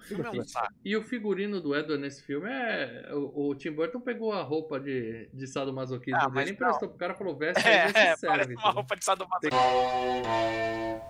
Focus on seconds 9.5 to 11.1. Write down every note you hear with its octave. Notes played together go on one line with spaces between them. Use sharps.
B2
A2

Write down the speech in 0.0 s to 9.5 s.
O filme é um saco. E o figurino do Edward nesse filme é. O, o Tim Burton pegou a roupa de, de sadomasoquismo Ah, dele e emprestou pro cara e falou: veste É, aí, é, serve. parece uma roupa de sadomasoquismo.